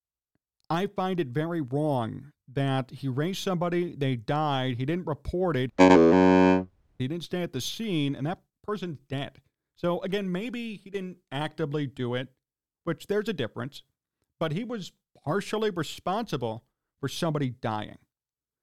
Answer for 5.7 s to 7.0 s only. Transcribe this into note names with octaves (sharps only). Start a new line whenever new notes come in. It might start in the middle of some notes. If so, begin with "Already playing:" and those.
F#2
F#2
E2
F#2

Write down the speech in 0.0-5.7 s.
I find it very wrong that he raced somebody, they died, he didn't report it,